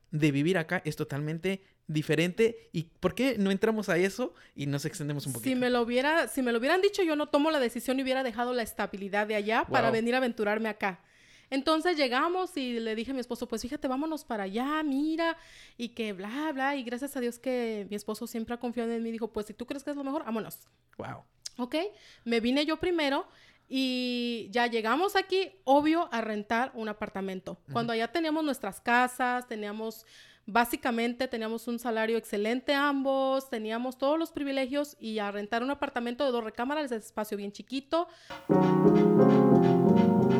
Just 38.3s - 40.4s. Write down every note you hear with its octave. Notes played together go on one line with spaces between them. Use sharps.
D#3 F#3 C#4 F#4
F3 G#3 D#4 G#4
C#3 G#3 C4 F#4
C3 F3 C4 F#4
G#2 F#3 A#3
C3 F#3 A#3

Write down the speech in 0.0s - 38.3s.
de vivir acá es totalmente diferente. ¿Y por qué no entramos a eso y nos extendemos un poquito? Si me lo hubiera, si me lo hubieran dicho, yo no tomo la decisión y hubiera dejado la estabilidad de allá para venir a aventurarme acá. Entonces llegamos y le dije a mi esposo, pues fíjate, vámonos para allá, mira, y que bla, bla, y gracias a Dios que mi esposo siempre ha confiado en mí, dijo, pues si tú crees que es lo mejor, vámonos. Wow. ¿Ok? Me vine yo primero y ya llegamos aquí, obvio, a rentar un apartamento. Cuando allá teníamos nuestras casas, teníamos, básicamente teníamos un salario excelente ambos, teníamos todos los privilegios y a rentar un apartamento de dos recámaras, de espacio bien chiquito,